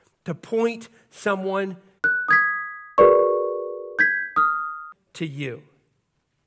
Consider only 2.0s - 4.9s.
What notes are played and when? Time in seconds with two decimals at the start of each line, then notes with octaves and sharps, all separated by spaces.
2.04 F#6
2.28 D#6 G#6 B6
2.98 F#4 G#4 A#4 B4 D5 C#6
3.99 G6 G#6 B6
4.36 D#6 F6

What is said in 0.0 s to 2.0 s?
to point someone